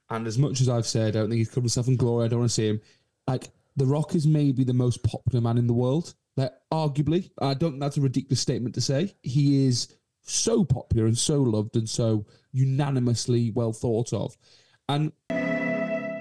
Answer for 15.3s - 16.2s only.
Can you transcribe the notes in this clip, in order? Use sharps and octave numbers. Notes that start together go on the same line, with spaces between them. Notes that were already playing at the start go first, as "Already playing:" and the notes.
Already playing: C#3 F3 G#3 B3 E5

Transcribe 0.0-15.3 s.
And as much as I've said, I don't think he's covered himself in glory, I don't want to see him. Like, the Rock is maybe the most popular man in the world. Like, arguably, I don't that's a ridiculous statement to say. He is so popular and so loved and so unanimously well thought of. And